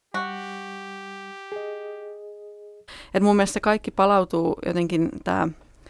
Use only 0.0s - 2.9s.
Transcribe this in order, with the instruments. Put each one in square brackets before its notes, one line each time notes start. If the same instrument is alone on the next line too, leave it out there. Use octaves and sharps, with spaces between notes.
[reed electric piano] G3 [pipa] F#4 [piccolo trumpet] G4
[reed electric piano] G#4 D#5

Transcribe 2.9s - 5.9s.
että mun mielestä kaikki palautuu jotenkin tämä